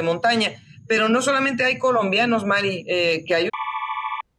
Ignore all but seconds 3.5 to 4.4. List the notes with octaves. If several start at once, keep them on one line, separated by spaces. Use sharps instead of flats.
A5 B5 C#6 D6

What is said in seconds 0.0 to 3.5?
montaña. Pero no solamente hay colombianos, Mari, que hay